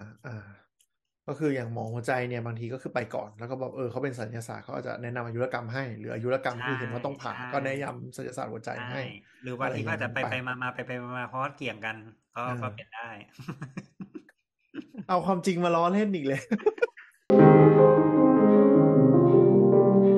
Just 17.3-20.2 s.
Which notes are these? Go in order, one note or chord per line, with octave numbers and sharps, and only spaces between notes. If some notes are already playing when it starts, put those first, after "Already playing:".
Already playing: G#3 C4 G4
D#3
G#4
C5
D#4
C4
G#3
C#4
D#3
C3
F4
G3
A#3
G3
G4